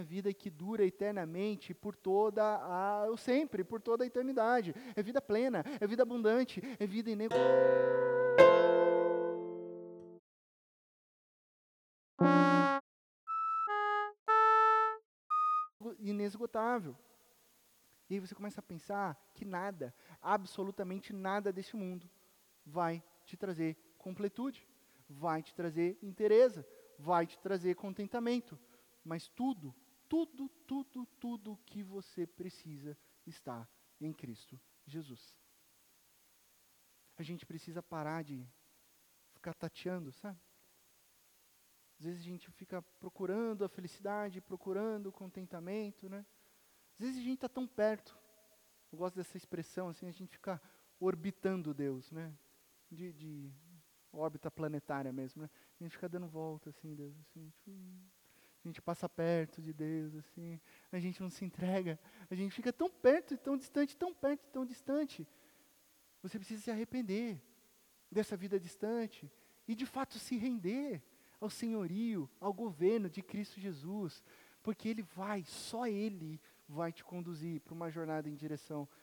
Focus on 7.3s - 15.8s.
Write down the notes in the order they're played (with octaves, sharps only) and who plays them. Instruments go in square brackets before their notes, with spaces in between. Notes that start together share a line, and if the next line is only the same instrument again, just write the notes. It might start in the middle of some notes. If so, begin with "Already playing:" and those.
[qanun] C3 A#3 [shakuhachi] B4
[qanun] F3 A3 C#5 [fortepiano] C5
[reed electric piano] F3 D4 [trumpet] C#4
[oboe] E6
G#4
A4
D#6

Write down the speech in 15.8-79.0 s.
inesgotável. E aí você começa a pensar que nada, absolutamente nada desse mundo vai te trazer completude, vai te trazer inteireza, vai te trazer contentamento, mas tudo tudo, tudo, tudo que você precisa está em Cristo Jesus. A gente precisa parar de ficar tateando, sabe? Às vezes a gente fica procurando a felicidade, procurando o contentamento, né? Às vezes a gente está tão perto. Eu gosto dessa expressão, assim, a gente fica orbitando Deus, né? De, de órbita planetária mesmo, né? A gente fica dando volta, assim, Deus, assim, tipo, a gente passa perto de Deus, assim, a gente não se entrega, a gente fica tão perto e tão distante, tão perto e tão distante. Você precisa se arrepender dessa vida distante e de fato se render ao senhorio, ao governo de Cristo Jesus, porque Ele vai, só Ele vai te conduzir para uma jornada em direção